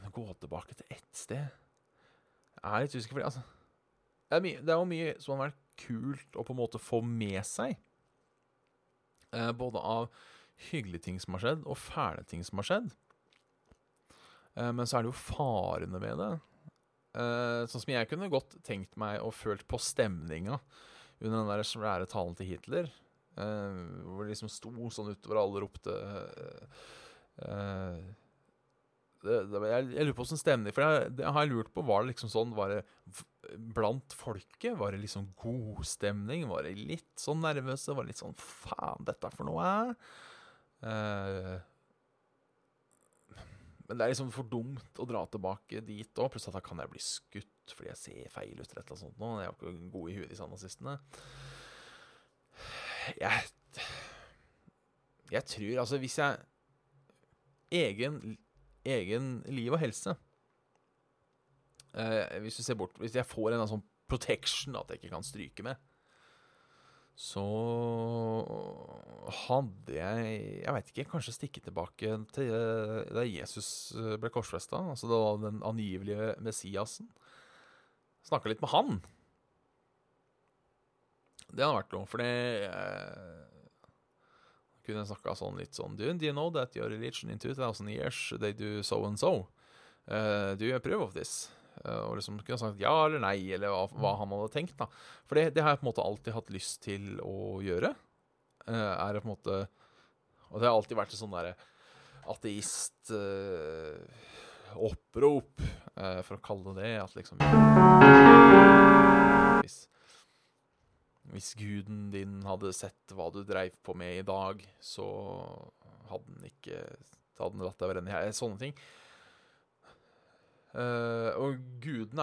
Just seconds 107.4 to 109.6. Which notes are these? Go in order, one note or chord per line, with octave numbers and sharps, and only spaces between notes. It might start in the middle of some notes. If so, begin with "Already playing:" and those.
Already playing: D2
A3
F#3
C#3
A#3
G3